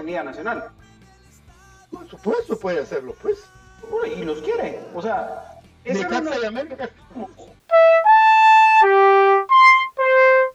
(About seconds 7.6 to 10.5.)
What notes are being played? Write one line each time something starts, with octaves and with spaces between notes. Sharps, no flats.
E5
A5
G4
C6
C5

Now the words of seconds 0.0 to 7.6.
en Liga Nacional? Por supuesto puede hacerlo, pues. Y los quiere. O sea, esa era, una, América.